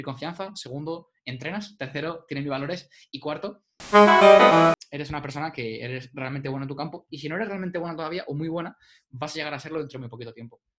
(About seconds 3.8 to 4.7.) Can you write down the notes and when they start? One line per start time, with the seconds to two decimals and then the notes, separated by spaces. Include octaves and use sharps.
3.93 G#3
4.06 E4 F#4
4.21 G3 D#5
4.38 A3 B3 C4 F4 D#5
4.51 E3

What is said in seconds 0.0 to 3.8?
confianza, segundo, entrenas, tercero, tienes mis valores y cuarto,